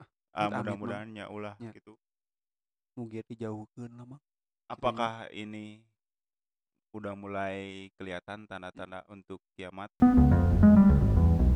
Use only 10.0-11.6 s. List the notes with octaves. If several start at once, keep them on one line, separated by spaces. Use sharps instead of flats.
B3
C#2
F2
F#1
G#3
G3
C#2
G#1
E2
B1